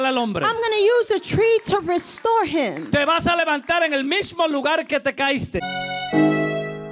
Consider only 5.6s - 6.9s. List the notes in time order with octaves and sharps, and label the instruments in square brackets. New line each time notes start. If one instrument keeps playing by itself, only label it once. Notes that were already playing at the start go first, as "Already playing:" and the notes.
Already playing: [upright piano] C#3 F#3 [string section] F#5
[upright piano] D#3 G#3 C4 D#4 F#4 [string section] E5